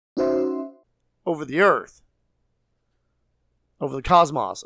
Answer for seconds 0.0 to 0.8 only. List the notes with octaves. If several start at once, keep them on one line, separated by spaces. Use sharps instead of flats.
C#4 D#4 F#4 C5 E5 C6